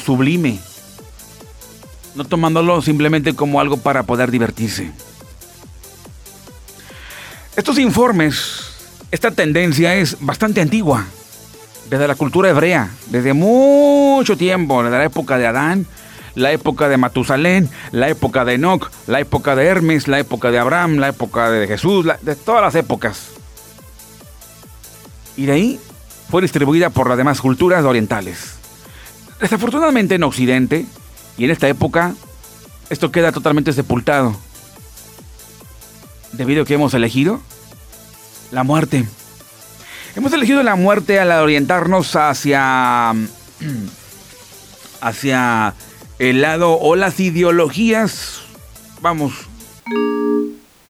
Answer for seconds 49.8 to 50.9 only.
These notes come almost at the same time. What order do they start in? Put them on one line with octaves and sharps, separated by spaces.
A#3 G#4 D4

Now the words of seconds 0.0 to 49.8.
sublime, no tomándolo simplemente como algo para poder divertirse. Estos informes, esta tendencia es bastante antigua, desde la cultura hebrea, desde mucho tiempo, desde la época de Adán, la época de Matusalén, la época de Enoch, la época de Hermes, la época de Abraham, la época de Jesús, de todas las épocas. Y de ahí fue distribuida por las demás culturas orientales. Desafortunadamente en Occidente y en esta época, esto queda totalmente sepultado. Debido a que hemos elegido la muerte. Hemos elegido la muerte al orientarnos hacia hacia el lado o las ideologías, vamos,